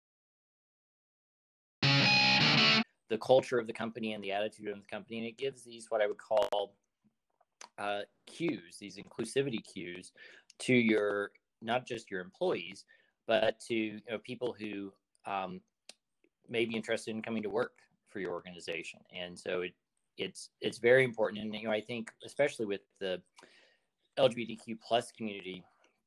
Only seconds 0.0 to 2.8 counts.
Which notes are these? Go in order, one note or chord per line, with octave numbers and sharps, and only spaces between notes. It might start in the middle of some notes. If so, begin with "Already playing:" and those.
C#3
C2 G#5
D#2 D3
A3 F#4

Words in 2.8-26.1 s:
the culture of the company and the attitude of the company. And it gives these, what I would call uh, cues, these inclusivity cues to your, not just your employees, but to you know, people who um, may be interested in coming to work for your organization. And so it, it's it's very important. And you know, I think especially with the LGBTQ plus community,